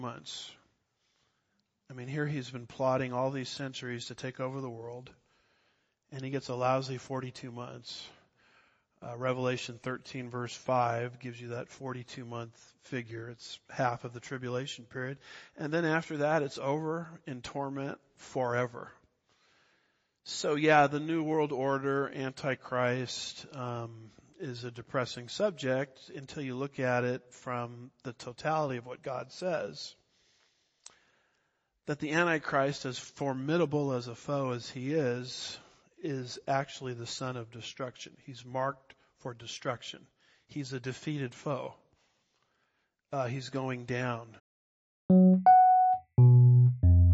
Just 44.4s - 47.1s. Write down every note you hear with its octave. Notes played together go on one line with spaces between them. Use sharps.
F#3
F#5
B2
F2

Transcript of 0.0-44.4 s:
months. I mean, here he's been plotting all these centuries to take over the world, and he gets a lousy 42 months. Uh, Revelation 13 verse 5 gives you that 42 month figure. It's half of the tribulation period. And then after that, it's over in torment forever. So yeah, the New World Order, Antichrist, um, is a depressing subject until you look at it from the totality of what God says. That the Antichrist, as formidable as a foe as he is, is actually the son of destruction. He's marked for destruction. He's a defeated foe. Uh, he's going down,